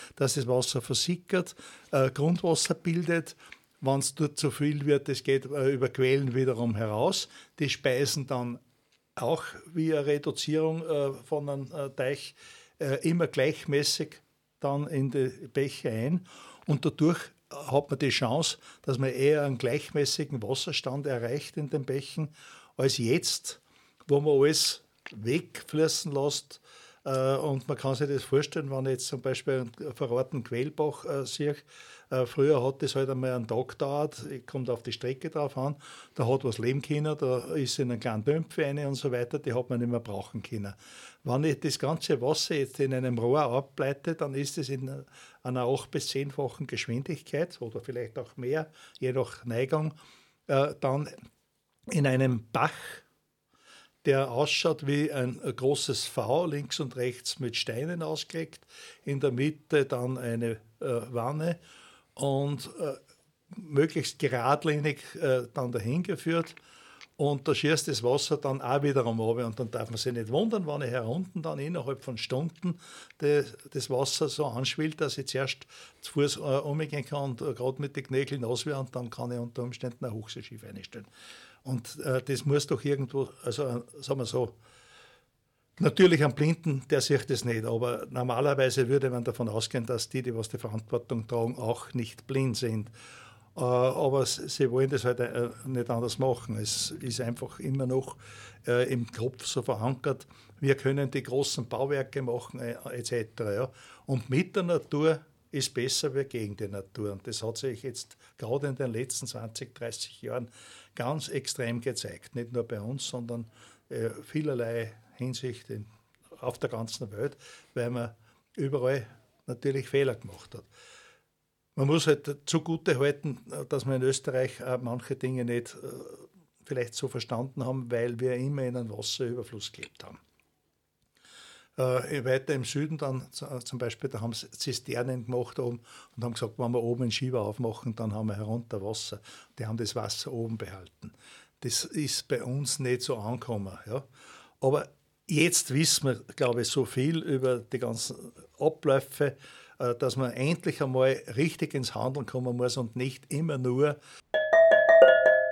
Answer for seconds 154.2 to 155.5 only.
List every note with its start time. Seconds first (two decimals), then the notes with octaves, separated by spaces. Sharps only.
154.34 D#5
154.53 E5
154.71 D#5
154.89 E5
155.02 C5
155.08 D#5
155.26 D#5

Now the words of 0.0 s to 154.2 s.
dass das Wasser versickert, äh, Grundwasser bildet. Wenn es dort zu viel wird, es geht äh, über Quellen wiederum heraus. Die speisen dann auch eine Reduzierung äh, von einem äh, Teich äh, immer gleichmäßig dann in die Bäche ein und dadurch hat man die Chance, dass man eher einen gleichmäßigen Wasserstand erreicht in den Bächen, als jetzt, wo man alles wegfließen lässt. Äh, und man kann sich das vorstellen, wenn ich jetzt zum Beispiel einen verrohrten Quellbach äh, sehe, äh, früher hat das halt einmal einen Tag gedauert, kommt auf die Strecke drauf an, da hat was leben können, da ist in einen kleinen Dämpfe rein und so weiter, die hat man nicht mehr brauchen können. Wenn ich das ganze Wasser jetzt in einem Rohr ableite, dann ist es in einer 8- bis 10-fachen Geschwindigkeit oder vielleicht auch mehr, je nach Neigung, dann in einem Bach der ausschaut wie ein, großes V, links und rechts mit Steinen ausgelegt, in der Mitte dann eine äh, Wanne und äh, möglichst geradlinig äh, dann dahin geführt. Und da schießt das Wasser dann auch wiederum runter. Und dann darf man sich nicht wundern, wenn ich herunten dann innerhalb von Stunden das, Wasser so anschwillt, dass ich zuerst zu Fuß äh, umgehen kann und äh, gerade mit den Knöcheln aus und dann kann ich unter Umständen ein Hochseeschiff einstellen. Und äh, das muss doch irgendwo, also äh, sagen wir so, Natürlich am Blinden, der sieht das nicht, aber normalerweise würde man davon ausgehen, dass die, die was die Verantwortung tragen, auch nicht blind sind. Äh, aber sie wollen das halt äh, nicht anders machen. Es ist einfach immer noch äh, im Kopf so verankert, wir können die großen Bauwerke machen etc. Und mit der Natur ist besser wie gegen die Natur. Und das hat sich jetzt gerade in den letzten 20, 30 Jahren ganz extrem gezeigt. Nicht nur bei uns, sondern vielerlei Hinsicht in, auf der ganzen Welt, weil man überall natürlich Fehler gemacht hat. Man muss halt zugute halten, dass wir in Österreich manche Dinge nicht äh, vielleicht so verstanden haben, weil wir immer in einem Wasserüberfluss gelebt haben. Äh, weiter im Süden dann zum Beispiel, da haben sie Zisternen gemacht oben und haben gesagt, wenn wir oben einen Schieber aufmachen, dann haben wir herunter Wasser. Die haben das Wasser oben behalten. Das ist bei uns nicht so angekommen. Ja. Aber jetzt wissen wir, glaube ich, so viel über die ganzen Abläufe, dass man endlich einmal richtig ins Handeln kommen muss und nicht immer nur